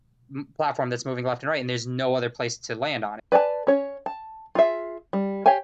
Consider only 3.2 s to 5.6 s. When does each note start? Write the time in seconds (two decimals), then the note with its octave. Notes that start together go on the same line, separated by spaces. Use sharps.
3.32 B4 D5 G#5 A5
3.67 C#4 C#5
4.06 A5
4.55 F4 G#4 E5
5.13 G3
5.46 G4 C#5 F5 G5 G#5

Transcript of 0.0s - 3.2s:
platform that's moving left and right, and there's no other place to land on.